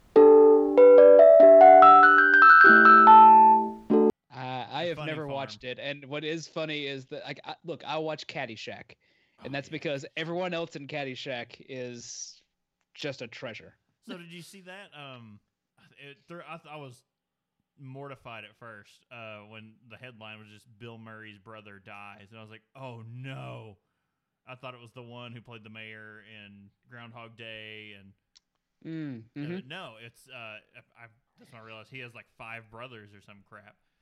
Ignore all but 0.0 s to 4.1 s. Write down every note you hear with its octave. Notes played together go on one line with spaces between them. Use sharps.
D4 G4 A4
B4
D5
E5
D4 G4 E5
F#5
E6
F#6
G6
G6
E6
F#6
G6
A3 E4 G4 F#6
E6
A5
A3 D4 F#4 A4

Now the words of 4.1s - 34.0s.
Uh, I have never Farm. watched it, and what is funny is that like, I, look, I watch Caddyshack, and Oh, that's yeah. because everyone else in Caddyshack is just a treasure. So did you see that? Um, it, there, I, th- I was mortified at first uh, when the headline was just Bill Murray's brother dies, and I was like, oh no. I thought it was the one who played the mayor in Groundhog Day, and Mm, mhm. no, it's uh, I, I that's when I realized he has like five brothers or some crap,